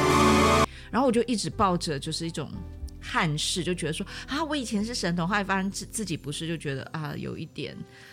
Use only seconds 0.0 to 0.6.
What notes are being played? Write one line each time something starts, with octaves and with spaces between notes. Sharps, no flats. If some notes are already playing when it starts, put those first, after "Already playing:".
Already playing: E2 C#3 F#3 A3 D4 C6 D6
C#6 D#6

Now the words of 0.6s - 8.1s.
然后我就一直抱着就是一种憾事，就觉得说啊，我以前是神童，后来发现自自己不是，就觉得啊，有一点